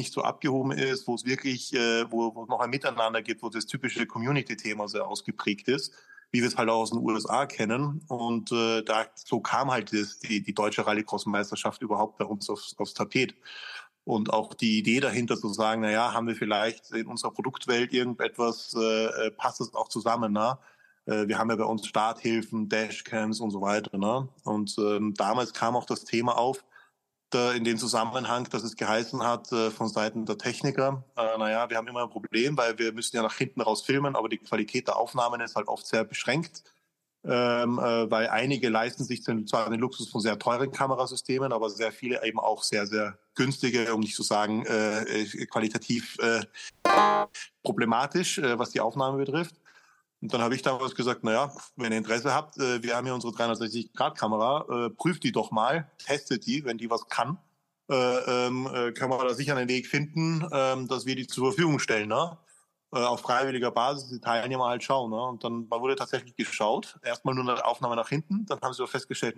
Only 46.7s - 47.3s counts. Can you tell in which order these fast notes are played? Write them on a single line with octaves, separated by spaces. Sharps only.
F4 G4 D#3 G#3